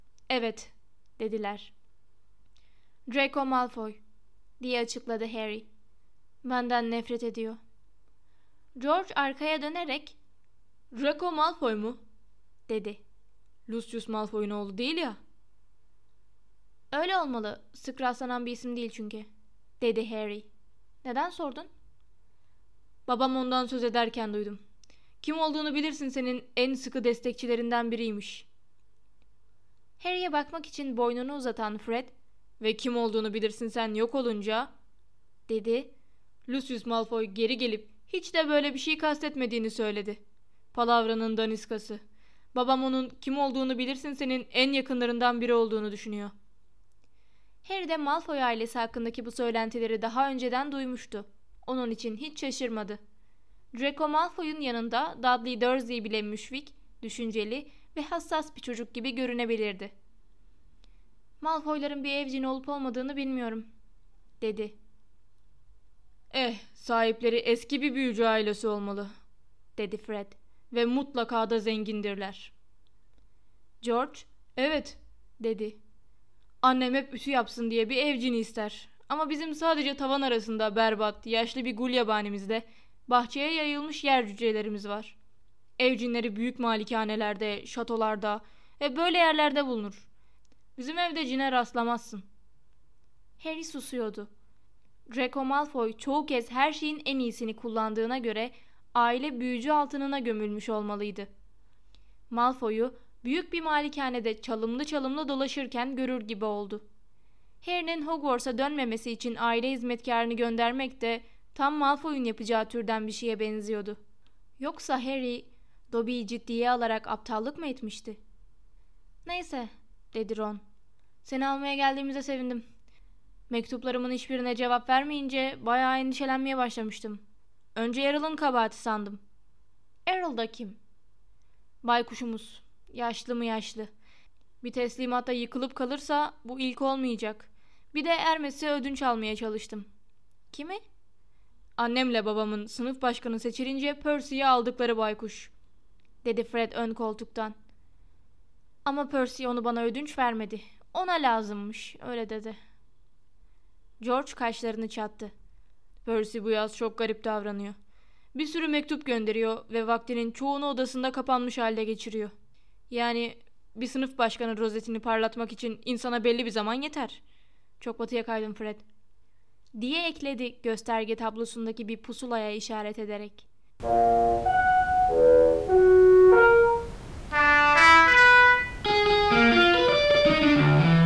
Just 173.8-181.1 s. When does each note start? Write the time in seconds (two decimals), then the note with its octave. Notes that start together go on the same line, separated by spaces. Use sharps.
173.83 A#2
174.46 F#5
175.09 E2
175.68 F#4
176.32 A#4
177.33 D4
177.76 E4
178.08 B4
178.86 G#4
179.06 G#4
179.31 A#3
179.52 F4
179.74 B4
179.89 D5
180.11 D5
180.26 D#4
180.42 D4
180.56 D2
180.79 E3